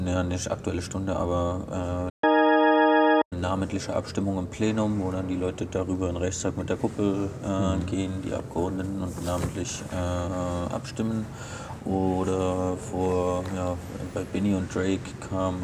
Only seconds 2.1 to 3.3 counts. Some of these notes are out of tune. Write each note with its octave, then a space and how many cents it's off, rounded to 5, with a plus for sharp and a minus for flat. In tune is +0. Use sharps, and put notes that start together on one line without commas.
D#4 -10 A#4 +0 G#5 +0